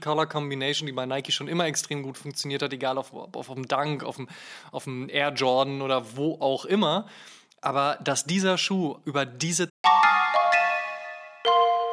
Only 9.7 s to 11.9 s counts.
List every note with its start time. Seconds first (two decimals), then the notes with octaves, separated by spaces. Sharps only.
9.84 F#5 A5 A#5 C#6 D6 A#6
10.03 G#5 D#6 F6 A6 C7
10.34 D#5 F5 C#6
10.52 A6 B6 D#7 E7
11.45 A#4 F5 C6